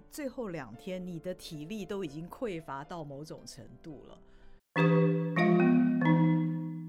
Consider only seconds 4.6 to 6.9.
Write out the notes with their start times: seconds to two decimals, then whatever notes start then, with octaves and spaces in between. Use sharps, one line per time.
4.76 E3 D4 G4 B4 C#6
5.36 F3 G#3 F4 D#5 F5
5.60 B3
6.01 E3 D#4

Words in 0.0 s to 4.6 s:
最后两天，你的体力都已经匮乏到某种程度了。